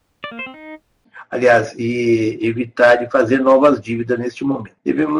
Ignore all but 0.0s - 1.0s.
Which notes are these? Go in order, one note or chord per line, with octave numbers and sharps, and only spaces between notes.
D5
A#3
C5
C4
D#4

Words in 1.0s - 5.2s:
Aliás, e evitar de fazer novas dívidas neste momento. Devemos,